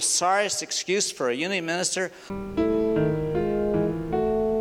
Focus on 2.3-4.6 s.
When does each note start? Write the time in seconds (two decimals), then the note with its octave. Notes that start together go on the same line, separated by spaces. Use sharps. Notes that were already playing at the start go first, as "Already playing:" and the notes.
Already playing: G3
2.57 A3 E4
2.96 D#3
3.35 G#3 F4
3.74 E3
4.12 A3 F#4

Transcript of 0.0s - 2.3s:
sorriest excuse for a unity minister